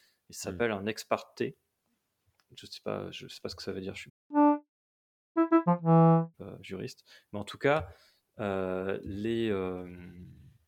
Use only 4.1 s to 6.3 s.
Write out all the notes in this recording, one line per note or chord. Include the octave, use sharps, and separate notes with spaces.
D4
E4
E4
F3
E3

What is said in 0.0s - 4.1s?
Il s'appelle un ex parte. Je ne sais, pas, je sais pas ce que ça veut dire, je ne suis